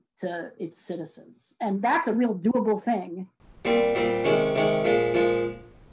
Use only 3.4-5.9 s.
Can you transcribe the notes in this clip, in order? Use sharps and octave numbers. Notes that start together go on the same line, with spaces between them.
A#2 G3 C4
A#2 G3 C4
C3 D#3 G#3 C#4
C3 D#3 G#3 C#4
A#2 F3 G#3
A#2 F3 G#3